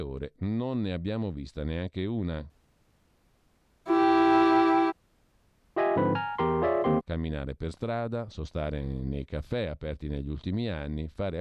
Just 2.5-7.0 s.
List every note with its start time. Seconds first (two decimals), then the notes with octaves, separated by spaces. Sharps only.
3.88 E4 G4
5.76 F4 G4 D#5 E5 G#5
5.96 G#2 D3 F3 C4 B4 B5
6.15 G#5 A#5 F6
6.38 E2 G4 A#4 A#5 C6
6.62 F4 G#4 C#5 D5 E5
6.84 D#2 D3 A#3 C4 G4 C6